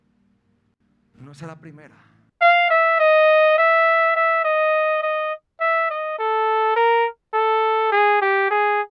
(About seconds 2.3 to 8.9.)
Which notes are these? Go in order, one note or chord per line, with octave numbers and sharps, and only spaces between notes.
F5
E5
D#5
E5
E5
D#5
D#5
E5
D#5
A4
A#4
A4
G#4
G4
G#4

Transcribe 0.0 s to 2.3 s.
no es la primera,